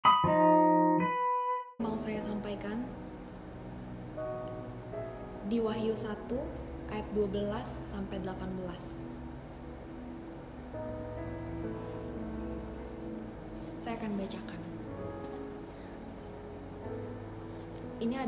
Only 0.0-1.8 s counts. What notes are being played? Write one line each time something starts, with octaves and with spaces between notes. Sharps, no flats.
B5 D#6
F3 D#4
B4